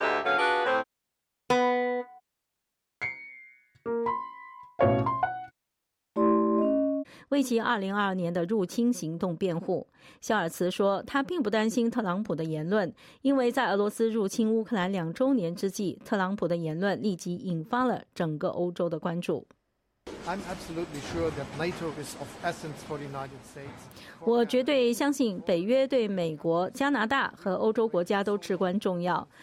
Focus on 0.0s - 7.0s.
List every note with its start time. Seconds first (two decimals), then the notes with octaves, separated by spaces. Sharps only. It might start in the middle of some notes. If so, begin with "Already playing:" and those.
0.01 D2 G#2 D3 G4 D#5 E5
0.24 F#2 D3 F#3 B3 C#4 F5
0.38 D4 F4 F#4 G#4 B4
0.65 A2 C4
1.50 B3
3.02 C7 C#7
3.86 A#3
4.06 B5 C6
4.79 A1 B2 C#5 F5
5.06 C6
5.23 F#5
6.16 A3 E4 G4 D5 C6
6.58 C#4 D#5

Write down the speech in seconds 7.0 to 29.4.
为其2022年的入侵行动辩护，肖尔茨说，他并不担心特朗普的言论，因为在俄罗斯入侵乌克兰两周年之际，特朗普的言论立即引发了整个欧洲的关注。我绝对相信北约对美国、加拿大和欧洲国家都至关重要。